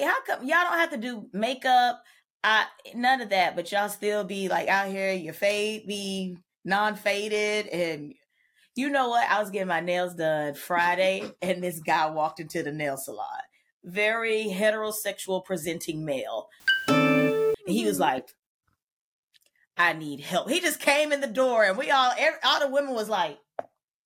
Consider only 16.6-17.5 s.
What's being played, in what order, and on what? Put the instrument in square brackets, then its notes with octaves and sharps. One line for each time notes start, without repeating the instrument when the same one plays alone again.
[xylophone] G6 F#7
[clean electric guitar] D#3 C4 C#4 [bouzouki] A4 [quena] D5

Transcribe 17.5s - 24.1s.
And he was mm-hmm. like, I need help. He just came in the door and we all, every, all the women was like,